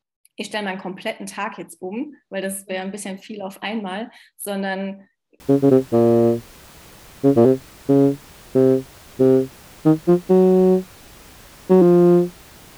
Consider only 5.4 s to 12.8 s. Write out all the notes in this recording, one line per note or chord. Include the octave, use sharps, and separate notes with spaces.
C#3
C#3
C3
A#2
C#3
A#2
C3
C#3
C3
C3
D#3
F3
F#3
F#3
F3